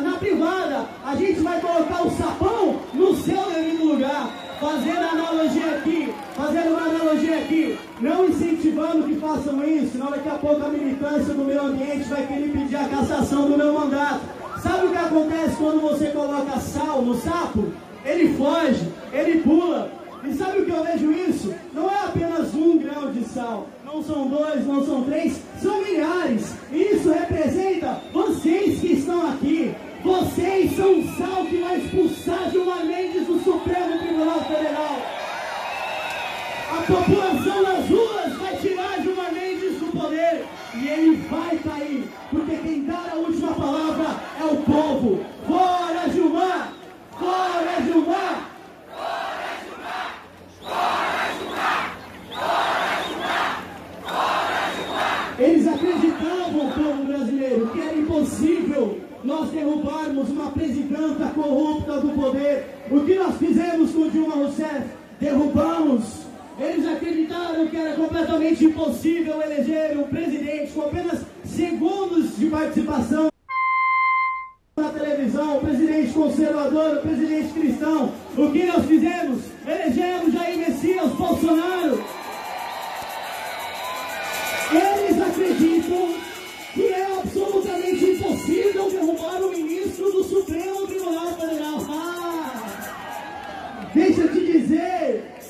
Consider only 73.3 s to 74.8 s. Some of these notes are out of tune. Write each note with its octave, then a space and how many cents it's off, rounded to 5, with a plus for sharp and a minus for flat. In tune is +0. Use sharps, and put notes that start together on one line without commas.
C6 -5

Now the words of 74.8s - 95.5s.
na televisão, o presidente conservador, o presidente cristão. O que nós fizemos? Elegemos Jair Messias Bolsonaro. Eles acreditam que é absolutamente impossível derrubar o ministro do Supremo Tribunal Federal. Ah, deixa eu te dizer,